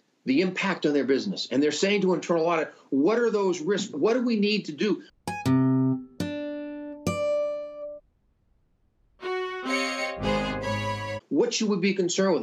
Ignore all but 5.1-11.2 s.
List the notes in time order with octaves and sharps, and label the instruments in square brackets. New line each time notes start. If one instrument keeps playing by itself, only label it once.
[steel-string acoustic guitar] G#5
C3
D4
D5
[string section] F#4
C4 G4 C#5 D#5 F5 C#7
G#1 C3 G#3 B3 G#4 C5
G#2 C#5 B5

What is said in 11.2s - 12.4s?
What should we be concerned with?